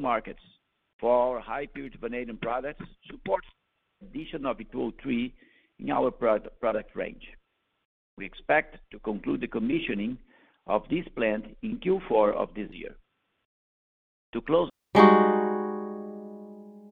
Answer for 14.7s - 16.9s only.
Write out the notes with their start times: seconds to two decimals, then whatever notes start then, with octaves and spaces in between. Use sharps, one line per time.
14.95 G3 G#3 D#4 F#4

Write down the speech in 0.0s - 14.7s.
markets for our high-purity vanadium products, supporting the addition of V2O3 in our product range. We expect to conclude the commissioning of this plant in Q4 of this year. To close